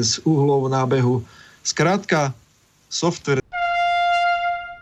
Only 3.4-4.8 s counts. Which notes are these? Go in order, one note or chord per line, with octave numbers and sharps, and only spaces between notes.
F5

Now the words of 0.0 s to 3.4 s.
z uhlov nábehu. Skrátka, software